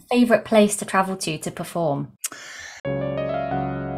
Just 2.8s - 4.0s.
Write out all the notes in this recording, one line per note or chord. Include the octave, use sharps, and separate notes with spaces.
C#2 C#3 F#3 C#5
D5
D#5
E5
F5
C#2 C#3 F#3 F#5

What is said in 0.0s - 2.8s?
favorite place to travel to to perform?